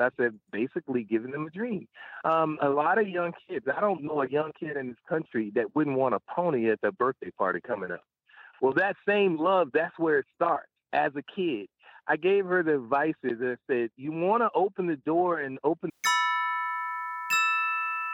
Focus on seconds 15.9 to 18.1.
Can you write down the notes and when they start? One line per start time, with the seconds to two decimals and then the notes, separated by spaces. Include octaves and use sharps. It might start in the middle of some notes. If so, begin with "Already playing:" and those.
16.04 B5 E6 A6 C#7
17.30 E6 A6 E7